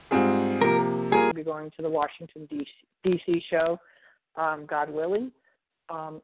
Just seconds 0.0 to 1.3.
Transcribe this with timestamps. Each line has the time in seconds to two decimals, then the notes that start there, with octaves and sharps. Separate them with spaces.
0.11 G#2 G3 C4 F4 G#4
0.62 C3 F3 A#3 A#4
1.12 G3 A#3 F4 G#4 A#4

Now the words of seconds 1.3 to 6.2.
be going to the Washington D.C. show, um, God willing. Um,